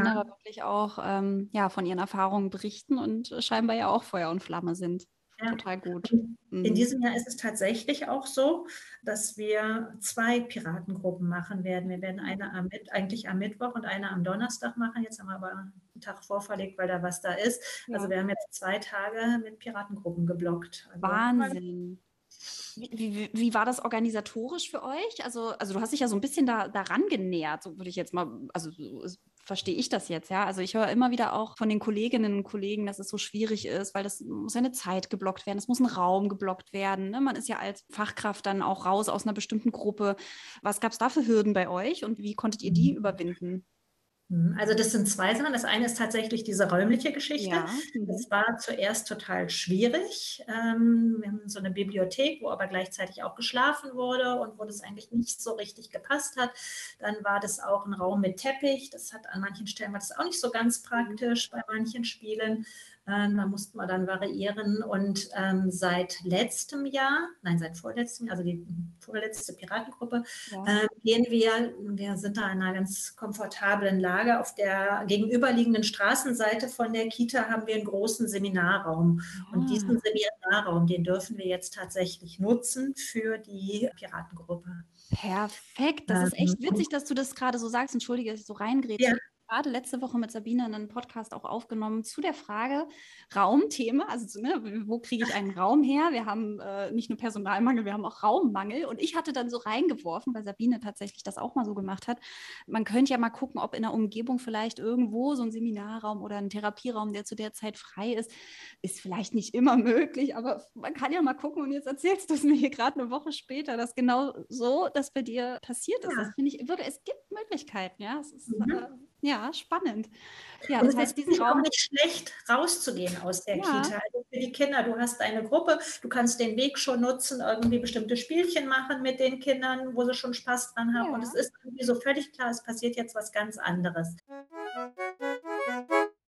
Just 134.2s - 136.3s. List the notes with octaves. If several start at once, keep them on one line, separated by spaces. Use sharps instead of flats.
C#4
E4 G#4
F#5
B3 E5
F#4 C#5
C#4 B4
E4 G#4
C#5
B3 B4
E4 G#4 C#5